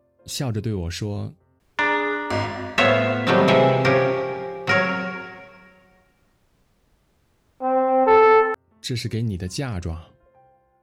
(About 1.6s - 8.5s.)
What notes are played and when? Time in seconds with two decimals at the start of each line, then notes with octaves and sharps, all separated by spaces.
1.79 D4 G#4 A#5
2.30 G#1 D#5
2.78 A2 B3 F4 C5 C#5 E5
3.27 D#3 F#3 G3 A3 C4 D#4
3.48 C3 E3 F3 G#3 E5
3.85 F3 C#4 G4 A#4
4.67 F#3 A#4 C#5
7.62 C4
8.07 A4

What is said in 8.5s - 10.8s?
：‘这是给你的嫁妆。’”